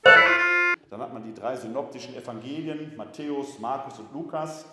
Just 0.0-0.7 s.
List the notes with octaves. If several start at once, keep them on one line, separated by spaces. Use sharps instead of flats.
A4 C5
E4
F4
F4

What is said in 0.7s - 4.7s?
Dann hat man die drei synoptischen Evangelien, Matthäus, Markus und Lukas.